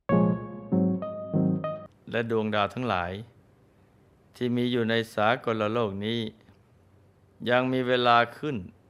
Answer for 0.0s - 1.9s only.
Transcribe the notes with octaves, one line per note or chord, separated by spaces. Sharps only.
C2 A#2 F3 G#3 C#5
G#2 F#3 C4
D#5
G#2 D#3 F#3 C4
D#5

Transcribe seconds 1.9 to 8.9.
และดวงดาวทั้งหลายที่มีอยู่ในสากลโลกนี้ยังมีเวลาขึ้น